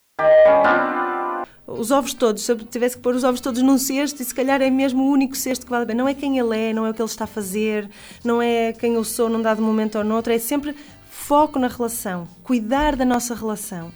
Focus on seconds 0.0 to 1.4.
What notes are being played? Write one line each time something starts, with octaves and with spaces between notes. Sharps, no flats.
D#3 G4
G3 C#4
B3 C4 D4 F4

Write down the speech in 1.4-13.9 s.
os ovos todos, se eu tivesse que pôr os ovos todos num cesto, e se calhar é mesmo o único cesto que vale a pena. Não é quem ele é, não é o que ele está a fazer, não é quem eu sou num dado momento ou noutro, é sempre foco na relação, cuidar da nossa relação.